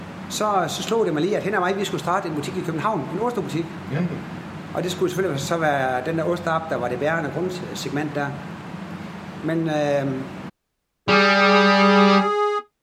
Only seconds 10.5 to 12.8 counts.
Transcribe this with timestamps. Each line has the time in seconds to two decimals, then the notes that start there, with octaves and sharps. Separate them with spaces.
11.08 G3 G#4